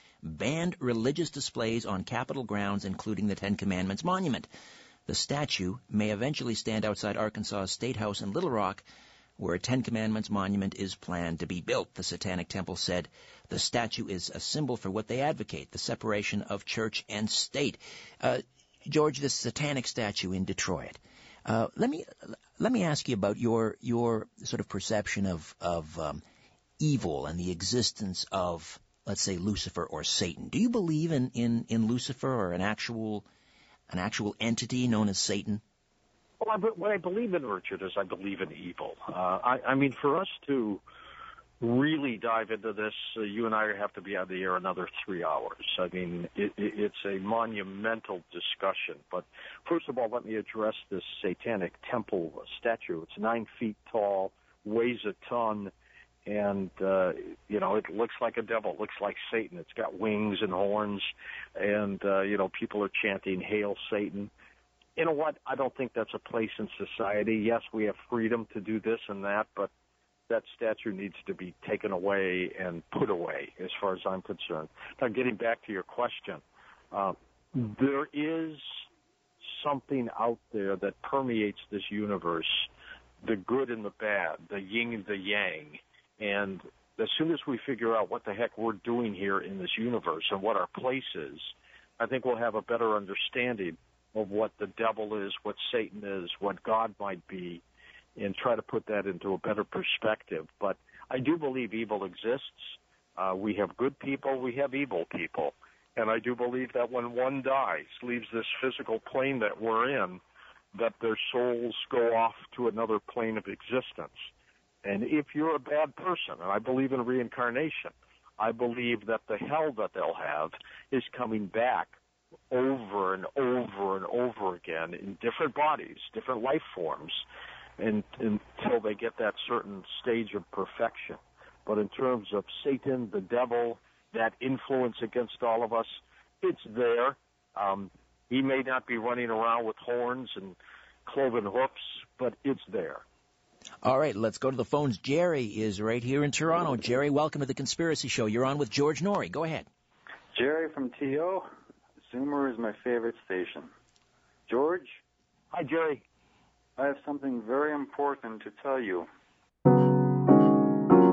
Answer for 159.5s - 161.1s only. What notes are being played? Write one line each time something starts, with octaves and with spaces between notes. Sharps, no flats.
C#3 F#3 B3
D#3 G#3 C#4 F#4
F#3 A#3 C#4 F4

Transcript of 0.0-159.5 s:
banned religious displays on Capitol grounds, including the Ten Commandments Monument. The statue may eventually stand outside Arkansas State House in Little Rock, where a Ten Commandments monument is planned to be built. The Satanic Temple said the statue is a symbol for what they advocate, the separation of church and state. Uh, George, this satanic statue in Detroit. Uh, let me let me ask you about your your sort of perception of of um, evil and the existence of let's say Lucifer or Satan. Do you believe in, in, in Lucifer or an actual, an actual entity known as Satan? Well, I, what I believe in, Richard, is I believe in evil. Uh, I, I mean, for us to really dive into this, uh, you and I have to be of the air another three hours. I mean, it, it, it's a monumental discussion. But first of all, let me address this satanic temple statue. It's nine feet tall, weighs a ton and uh, you know it looks like a devil, it looks like Satan. It's got wings and horns, and uh, you know people are chanting "Hail Satan." You know what? I don't think that's a place in society. Yes, we have freedom to do this and that, but that statue needs to be taken away and put away, as far as I'm concerned. Now, getting back to your question, uh, there is something out there that permeates this universe the good and the bad, the yin and the yang. And as soon as we figure out what the heck we're doing here in this universe and what our place is, I think we'll have a better understanding of what the devil is, what Satan is, what God might be, and try to put that into a better perspective. But I do believe evil exists. Uh, we have good people, we have evil people. And I do believe that when one dies, leaves this physical plane that we're in, that their souls go off to another plane of existence. And if you're a bad person, and I believe in reincarnation, I believe that the hell that they'll have is coming back over and over and over again in different bodies, different life forms, and, until they get that certain stage of perfection. But in terms of Satan, the devil, that influence against all of us, it's there. Um, he may not be running around with horns and cloven hoofs, but it's there. All right, let's go to the phones. Jerry is right here in Toronto. Jerry, welcome to the Conspiracy Show. You're on with George Noory. Go ahead. Jerry from TO. Zoomer is my favorite station. George? Hi, Jerry. I have something very important to tell you.